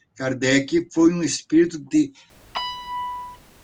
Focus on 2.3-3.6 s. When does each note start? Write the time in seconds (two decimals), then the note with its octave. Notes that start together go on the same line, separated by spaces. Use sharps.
2.57 B5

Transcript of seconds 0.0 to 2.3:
Kardec foi um espírito de